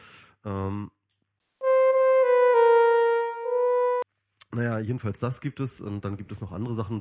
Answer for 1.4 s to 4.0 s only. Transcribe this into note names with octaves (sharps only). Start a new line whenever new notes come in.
C5
C5
B4
A#4
B4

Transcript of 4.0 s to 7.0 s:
naja, jedenfalls das gibt es und dann gibt es noch andere Sachen.